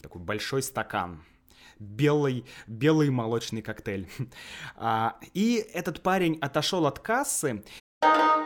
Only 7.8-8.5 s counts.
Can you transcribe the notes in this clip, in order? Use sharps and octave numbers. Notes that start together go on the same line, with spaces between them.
D#3 G#3 D#4
F4
D#4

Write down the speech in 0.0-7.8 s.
Такой большой стакан белый, белый молочный коктейль. А, и этот парень отошел от кассы